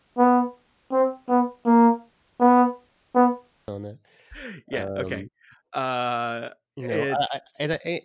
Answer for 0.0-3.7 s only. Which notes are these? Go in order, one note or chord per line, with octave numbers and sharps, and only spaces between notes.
B3
C4
B3
A#3
B3
B3